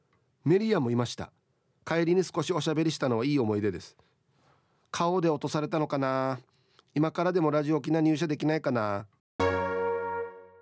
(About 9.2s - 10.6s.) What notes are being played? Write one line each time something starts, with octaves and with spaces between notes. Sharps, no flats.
F#2 A#4 C#5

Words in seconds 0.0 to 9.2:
メリアもいました。帰りに少しおしゃべりしたのはいい思い出です。顔で落とされたのかな。今からでもラジオ沖縄入社できないかな。